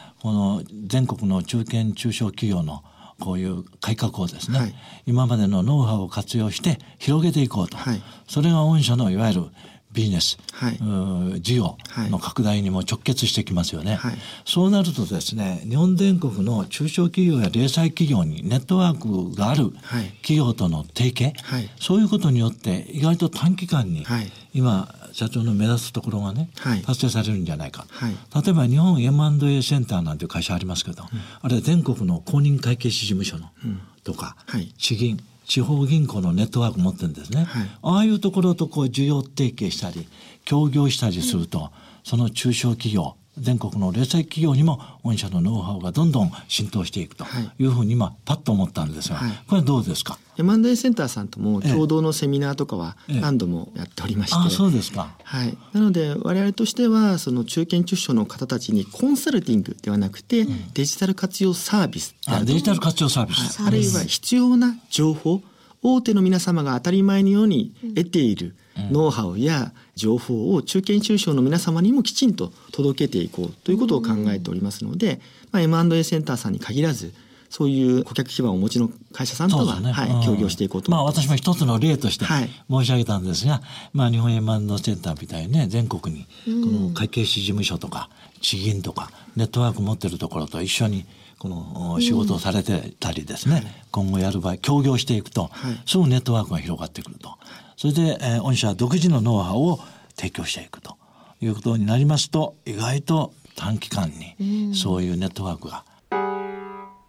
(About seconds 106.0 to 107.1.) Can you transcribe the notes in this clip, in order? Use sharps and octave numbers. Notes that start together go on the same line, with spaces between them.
G3 G#4 F#5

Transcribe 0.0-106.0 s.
この全国の中堅中小企業のこういう改革をですね、はい、今までのノウハウを活用して広げていこうと、はい、それが御社のいわゆるビジネス、はい、事業の拡大にも直結してきますよね、はい、そうなるとですね日本全国の中小企業や零細企業にネットワークがある企業との提携、はい、そういうことによって意外と短期間に今社長の目指すところがね、達成されるんじゃないか、例えば日本 M&A センターなんていう会社ありますけど、うん、あれは全国の公認会計士事務所の、うん、とか、地銀地方銀行のネットワーク持ってるんですね、はい、ああいうところとこう需要提携したり協業したりすると、うん、その中小企業全国の零細企業にも御社のノウハウがどんどん浸透していくとい。うふうに今パッと思ったんですが、はい、これはどうですか？M&A センターさんとも共同のセミナーとかは何度もやっておりまして、ええ、あそうですか、はい、なので我々としてはその中堅中小の方たちにコンサルティングではなくて、うん、デジタル活用サービスあデジタル活用サービス。あるいは必要な情報大手の皆様が当たり前のように得ているノウハウや情報を中堅中小の皆様にもきちんと届けていこうということを考えておりますので、まあ、M&A センターさんに限らず そういう顧客基盤をお持ちの会社さんとは、ね、はい、協業していこうと。まあ私も一つの例として申し上げたんですが、まあ日本円マンドセンターみたいにね、全国に、この会計士事務所とか、地銀とか、ネットワーク持ってるところと一緒に、この仕事をされてたりですね、うん。はい、今後やる場合、協業していくと、はい、すぐネットワークが広がってくると。それで、えー、御社独自のノウハウを提供していくということになりますと、意外と短期間にそういうネットワークが